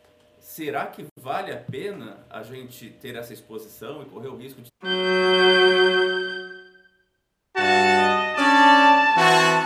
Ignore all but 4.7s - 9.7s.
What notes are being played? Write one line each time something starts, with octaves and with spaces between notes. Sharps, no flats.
F#3 G6
G2 F#4 A5
D#5
C#4 D4 D5 A5
E3 C4 F#4